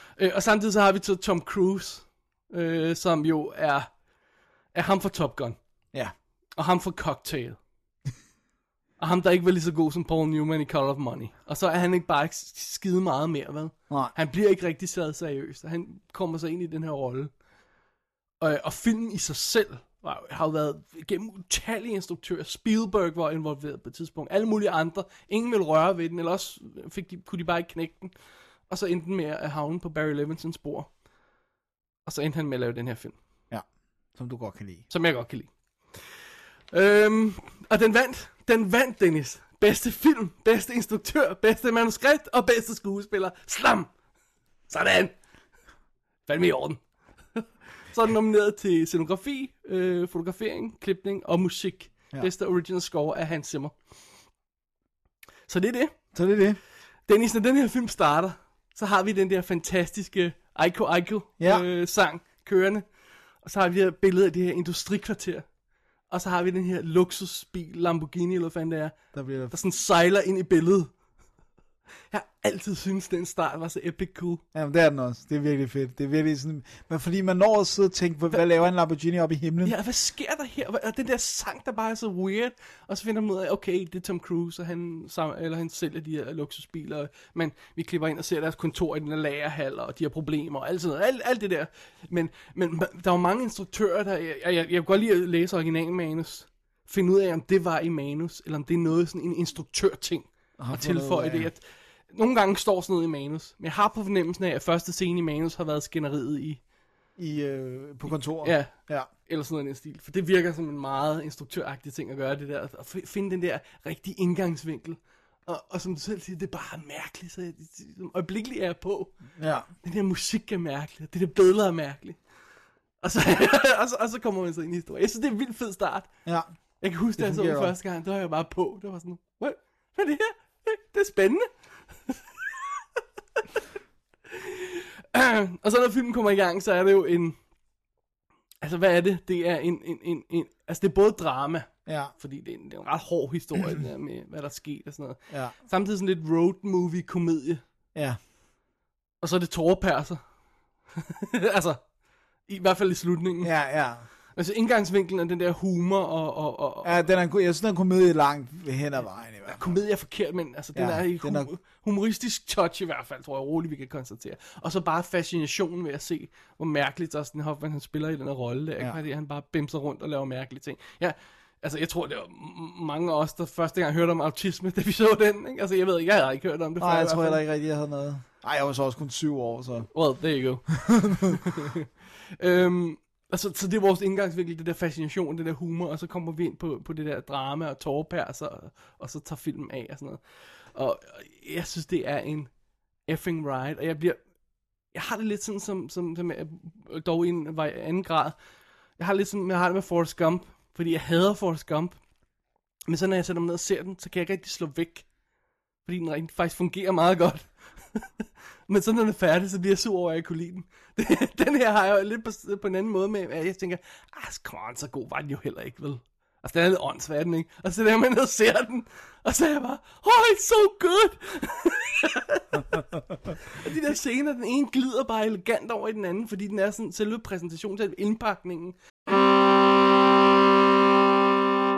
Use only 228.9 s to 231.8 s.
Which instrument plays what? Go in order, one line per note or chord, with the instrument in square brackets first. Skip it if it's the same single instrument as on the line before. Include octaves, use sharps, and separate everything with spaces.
[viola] G3 C4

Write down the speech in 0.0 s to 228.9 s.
Øh, og samtidig så har vi så Tom Cruise, øh, som jo er, er ham for Top Gun, Ja. og ham for Cocktail. og ham, der ikke var lige så god som Paul Newman i Color of Money. Og så er han ikke bare ikke skide meget mere, vel? Nej. Han bliver ikke rigtig taget seriøst, og han kommer så ind i den her rolle. Og, og filmen i sig selv var, har jo været gennem utallige instruktører. Spielberg var involveret på et tidspunkt. Alle mulige andre. Ingen ville røre ved den, eller også fik de, kunne de bare ikke knække den. Og så endte den med at havne på Barry Levinsons spor. Og så endte han med at lave den her film, Ja. Som du godt kan lide. som jeg godt kan lide. Øhm, og den vandt. Den vandt, Dennis. Bedste film, bedste instruktør, bedste manuskript og bedste skuespiller. Slam! Sådan! Fandme i orden. Så er den nomineret til scenografi, øh, fotografering, klipning og musik. Ja. Bedste original score af Hans Zimmer. Så det er det. Så det er det. Dennis, når den her film starter, så har vi den der fantastiske Aiko Aiko Ja. øh, sang kørende. Og så har vi her billede af det her industrikvarter. Og så har vi den her luksusbil, Lamborghini eller hvad fanden det er, Der bliver der sådan sejler ind i billedet. Jeg altid syntes, den start var så epic cool. Jamen, det er den også. Det er virkelig fedt. Det er virkelig sådan... Men fordi man når at sidde og tænke, hvad, hvad laver en Lamborghini op i himlen? Ja, hvad sker der her? Og den der sang, der bare er så weird. Og så finder man ud af, okay, det er Tom Cruise, og han, eller han sælger de her luksusbiler. Men vi klipper ind og ser deres kontor i den her lagerhal, og de har problemer og alt sådan noget. Alt, alt det der. Men, men der var mange instruktører, der... Jeg, jeg, jeg kunne godt lide at læse originalmanus. Finde ud af, om det var i manus, eller om det er noget sådan en instruktørting. Og fundet tilføje det, at nogle gange står sådan noget i manus. Men jeg har på fornemmelsen af, at første scene i manus har været skænderiet i I, øh, på kontoret? Ja. Ja. Eller sådan noget i den stil. For det virker som en meget instruktøragtig ting at gøre det der. At fi- finde den der rigtige indgangsvinkel. Og, og som du selv siger, det er bare mærkeligt. Så jeg, øjeblikkeligt er jeg på. Ja. Den der musik er mærkelig. Det der billeder er mærkeligt. Og så, og, så, og så kommer man så ind i historien. Jeg synes, det er en vildt fed start. Ja. Jeg kan huske, da jeg så den første gang, der var jeg bare på. Det var sådan, hvad, hvad er det her? Det er spændende. og så når filmen kommer i gang, så er det jo en... Altså, hvad er det? Det er en... en, en, en altså, det er både drama, Ja. fordi det er en, det er en ret hård historie, det der med, hvad der er sket og sådan noget. Ja. Samtidig sådan lidt road movie komedie. Ja. Og så er det tårperser. altså, i hvert fald i slutningen. Ja, ja. Altså, indgangsvinklen er den der humor og... og, og, Ja, den er, jeg synes, den er komedie langt hen ad vejen i hvert fald. komedie er forkert, men altså, den Ja, er i den er- hu- humoristisk touch i hvert fald, tror jeg roligt, vi kan konstatere. Og så bare fascinationen ved at se, hvor mærkeligt Dustin Hoffman han spiller i den her rolle der, Ja. fordi han bare bimser rundt og laver mærkelige ting. Ja, altså jeg tror, det var mange af os, der første gang hørte om autisme, da vi så den, ikke? Altså jeg ved ikke, jeg havde ikke hørt om det Nej, før. i jeg tror heller ikke rigtigt, jeg havde noget. Nej, jeg var så også kun syv år, så... Well, there you go. øhm, altså, så det er vores indgangsvinkel, det der fascination, det der humor, og så kommer vi ind på, på det der drama og tårpærser, og, og så tager filmen af og sådan noget. Og, og jeg synes, det er en effing ride, og jeg bliver... Jeg har det lidt sådan, som, som, som jeg, dog i en var- anden grad. Jeg har lidt sådan, jeg har det med Forrest Gump, fordi jeg hader Forrest Gump. Men så når jeg sætter mig ned og ser den, så kan jeg ikke rigtig slå væk. Fordi den rent faktisk fungerer meget godt. Men så når den er færdig, så bliver jeg sur over, at jeg kunne lide den. den her har jeg jo lidt på, på en anden måde med, at jeg tænker, ah, come on, så god var den jo heller ikke, vel? Altså, den er lidt åndssvær, den, ikke? Og så der man ned og ser den, og så er jeg bare, oh, it's so good! og de der scener, den ene glider bare elegant over i den anden, fordi den er sådan, selve præsentationen, selve indpakningen,